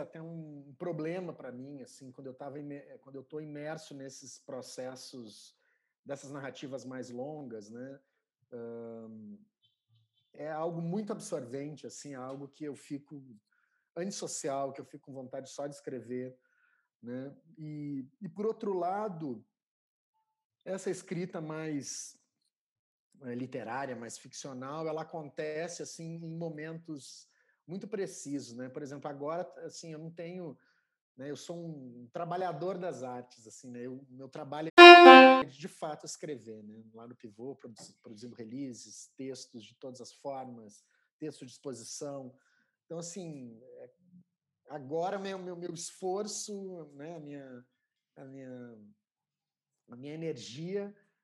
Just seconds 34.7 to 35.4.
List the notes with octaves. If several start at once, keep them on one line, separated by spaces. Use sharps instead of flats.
F4
C4